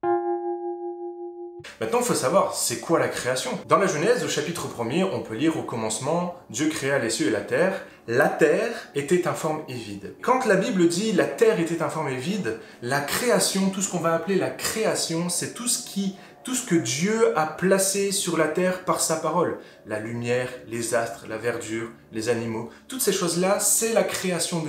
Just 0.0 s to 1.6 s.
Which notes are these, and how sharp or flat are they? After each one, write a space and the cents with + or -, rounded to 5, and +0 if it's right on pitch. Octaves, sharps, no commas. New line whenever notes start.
F4 +0 G#5 -40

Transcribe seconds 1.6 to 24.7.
Maintenant, il faut savoir, c'est quoi la création? Dans la Genèse, au chapitre 1er, on peut lire au commencement, Dieu créa les cieux et la terre. La terre était informe et vide. Quand la Bible dit la terre était informe et vide, la création, tout ce qu'on va appeler la création, c'est tout ce qui tout ce que Dieu a placé sur la terre par sa parole. La lumière, les astres, la verdure, les animaux, toutes ces choses-là, c'est la création de